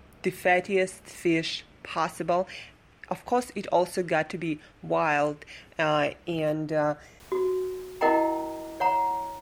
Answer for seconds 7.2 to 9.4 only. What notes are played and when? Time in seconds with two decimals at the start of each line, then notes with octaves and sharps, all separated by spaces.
7.32 F#4
8.01 E4 A#4 D#5 F#5 G5 A#5
8.80 C#5 F#5 A#5